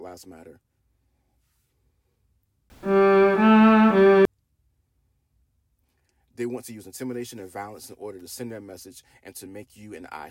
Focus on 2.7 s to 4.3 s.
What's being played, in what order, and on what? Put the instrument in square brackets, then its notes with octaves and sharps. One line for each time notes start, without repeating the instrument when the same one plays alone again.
[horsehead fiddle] G3
A3
G3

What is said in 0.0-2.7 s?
Lives Matter.